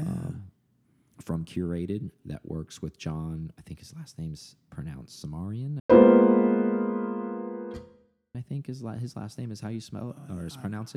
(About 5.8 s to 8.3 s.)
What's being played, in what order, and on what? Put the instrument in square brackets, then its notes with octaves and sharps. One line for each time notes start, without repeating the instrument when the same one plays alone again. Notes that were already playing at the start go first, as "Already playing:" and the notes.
[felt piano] G#3 A#3 B3 F4 B4 C5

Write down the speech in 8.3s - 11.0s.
I think his la- his last name is how you spell it or is pronounce